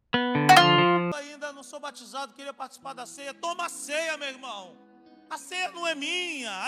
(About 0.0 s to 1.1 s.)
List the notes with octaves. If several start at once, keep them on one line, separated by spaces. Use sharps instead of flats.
B3
D3
F#4
F3 F4
F3